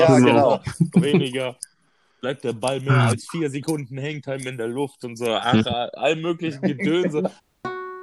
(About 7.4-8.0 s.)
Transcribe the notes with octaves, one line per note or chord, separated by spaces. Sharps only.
F#4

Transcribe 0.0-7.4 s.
Ja, genau. Weniger. Bleibt der Ball mehr als vier Sekunden, hängt halt in der Luft und so. Ach, all möglichen Gedönse,